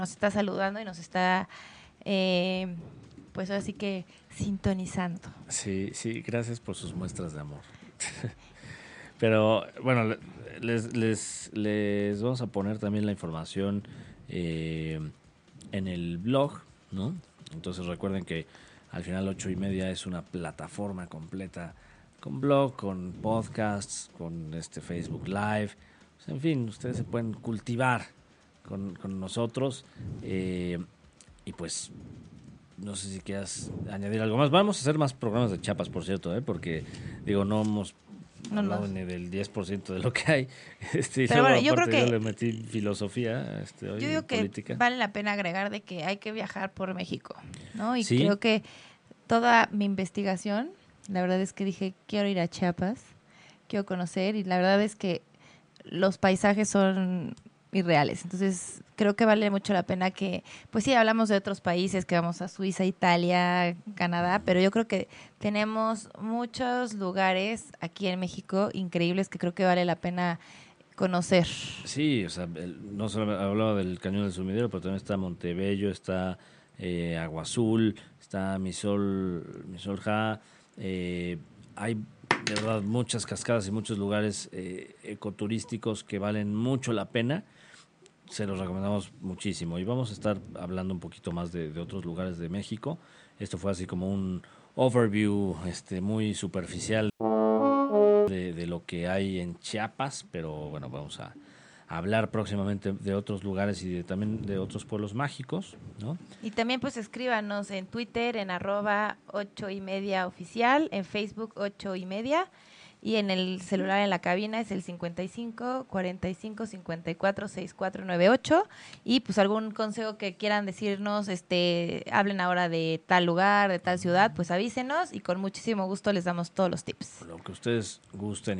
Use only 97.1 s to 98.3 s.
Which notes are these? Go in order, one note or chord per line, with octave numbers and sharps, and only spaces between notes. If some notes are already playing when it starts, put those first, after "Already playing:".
A2
C#4
G#3